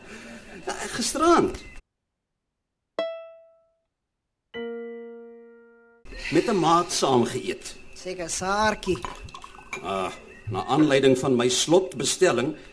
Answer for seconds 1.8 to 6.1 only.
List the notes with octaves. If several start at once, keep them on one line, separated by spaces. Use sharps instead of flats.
E5
A#3 A#4 B6 F#7